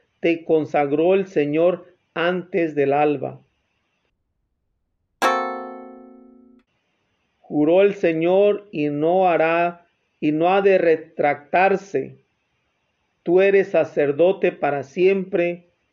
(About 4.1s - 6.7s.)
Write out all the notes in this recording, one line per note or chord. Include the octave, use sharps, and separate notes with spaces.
A#3 C4 F#4 A4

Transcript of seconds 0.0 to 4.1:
te consagró el Señor antes del alba.